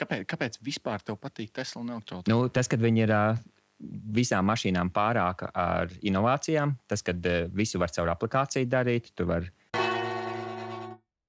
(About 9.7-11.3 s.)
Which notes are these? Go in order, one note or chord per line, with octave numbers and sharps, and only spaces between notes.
A2 F#4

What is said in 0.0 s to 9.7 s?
Kāpēc, kāpēc vispār tev patīk Tesla un elektroautorāta? Nu, tas, kad viņi ir ā, visām mašīnām pārāka ar inovācijām, tas, kad ā, visu var caur aplikāciju darīt, tu vari